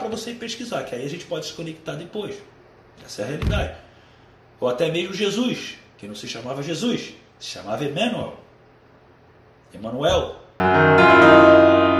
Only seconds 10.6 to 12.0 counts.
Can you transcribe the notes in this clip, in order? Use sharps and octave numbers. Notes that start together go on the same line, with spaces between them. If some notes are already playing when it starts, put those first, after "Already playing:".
Already playing: F#2 F#4
D#3
F#2 F4
E4
D#3 D#4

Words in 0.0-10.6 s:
para você pesquisar, que aí a gente pode se conectar depois. Essa é a realidade. Ou até mesmo Jesus, que não se chamava Jesus, se chamava Emmanuel. Emanuel,